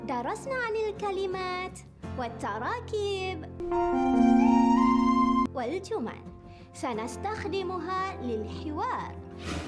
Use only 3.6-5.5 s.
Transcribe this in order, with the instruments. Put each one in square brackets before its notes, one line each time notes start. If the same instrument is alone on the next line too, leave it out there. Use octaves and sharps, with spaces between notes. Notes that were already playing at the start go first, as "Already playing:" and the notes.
Already playing: [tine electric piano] F4
[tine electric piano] F4 [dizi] A#5
[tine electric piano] C4 [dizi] G5
[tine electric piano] A#3 [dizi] G5
[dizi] A#5
C6